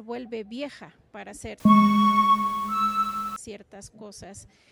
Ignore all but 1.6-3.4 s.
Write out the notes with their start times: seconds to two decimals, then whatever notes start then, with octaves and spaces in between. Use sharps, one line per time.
1.65 G#3 C#6
2.69 E6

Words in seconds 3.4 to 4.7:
ciertas cosas.